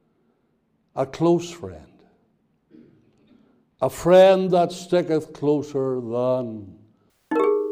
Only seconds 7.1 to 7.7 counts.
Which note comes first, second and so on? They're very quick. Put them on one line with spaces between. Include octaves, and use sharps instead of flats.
D#4 A#4 G4 G#4